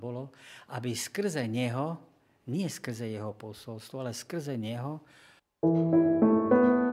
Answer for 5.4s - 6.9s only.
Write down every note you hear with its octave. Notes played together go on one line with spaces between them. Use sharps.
E3
E4
A3
B3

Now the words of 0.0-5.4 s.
bolo, aby skrze neho, nie skrze jeho posolstvo, ale skrze neho,